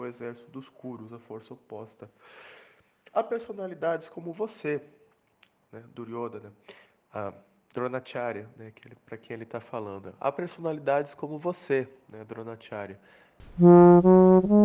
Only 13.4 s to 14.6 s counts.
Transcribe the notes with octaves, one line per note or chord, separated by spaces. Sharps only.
F3
F#3
F#3
G#3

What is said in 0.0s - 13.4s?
o exército dos Kurus, a força oposta. Há personalidades como você, né, Duryodhana, a Dronacharya, né, que para quem ele está falando. Há personalidades como você, né, Dronacharya.